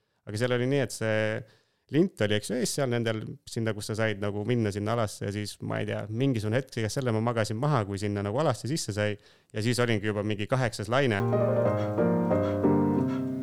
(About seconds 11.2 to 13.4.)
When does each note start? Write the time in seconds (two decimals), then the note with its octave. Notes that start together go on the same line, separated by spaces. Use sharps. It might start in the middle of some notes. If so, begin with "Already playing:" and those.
Already playing: A#2 G4 A#4
11.32 G#3 D#5
11.40 D5
11.48 C5
11.56 A#4 D5
11.65 G#2 C5 D#5
11.98 F3 A#3 A#4 D5
12.31 G2 C5 D#5
12.63 D3 G3 A#3
12.96 C3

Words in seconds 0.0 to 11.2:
aga seal oli nii, et see lint oli, eks ju, ees seal nendel, sinna, kus sa said nagu minna sinna alasse ja siis ma ei tea, mingisugune hetk, igatahes selle ma magasin maha, kui sinna nagu alasse sisse sai. ja siis olingi juba mingi kaheksas laine